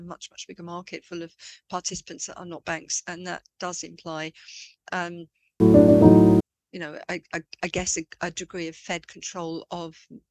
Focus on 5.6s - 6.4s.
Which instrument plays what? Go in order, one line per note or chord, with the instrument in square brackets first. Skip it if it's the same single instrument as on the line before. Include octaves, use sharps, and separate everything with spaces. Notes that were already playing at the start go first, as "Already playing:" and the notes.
Already playing: [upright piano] A2 F#3
D4
D4
A2 F#3 D#4